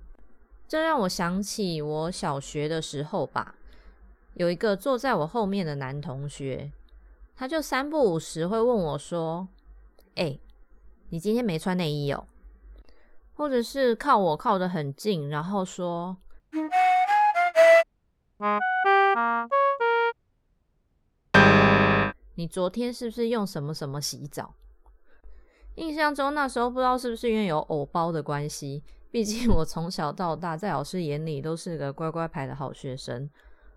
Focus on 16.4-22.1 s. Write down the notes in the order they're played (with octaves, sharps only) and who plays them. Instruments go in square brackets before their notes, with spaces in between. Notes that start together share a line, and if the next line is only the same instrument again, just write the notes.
[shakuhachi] D#4
F#5
G#5
F5
E5
[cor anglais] G#3
F#5
G4
A#3
C#5
A#4
[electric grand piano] G#1 G3 G#3 G6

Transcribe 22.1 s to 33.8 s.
：“你昨天是不是用什么什么洗澡？”印象中那时候不知道是不是因为有偶包的关系，毕竟我从小到大在老师眼里都是个乖乖牌的好学生，